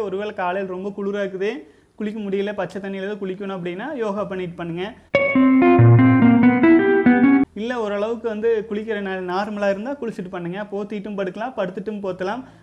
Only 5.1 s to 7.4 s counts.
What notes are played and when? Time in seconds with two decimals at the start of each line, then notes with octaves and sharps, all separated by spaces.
5.15 C#5
5.35 C4
5.62 F4
5.78 A#2
5.99 C4
6.22 A#3
6.43 B3
6.63 E4
6.79 G4
7.06 B3
7.23 C#4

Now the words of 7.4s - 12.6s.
இல்லை ஓரளவுக்கு வந்து குளிக்கிற நார்மலாக இருந்தால் குளிச்சுட்டு பண்ணுங்கள் போத்திட்டும் படுக்கலாம் படுத்துட்டும் போத்தலாம்.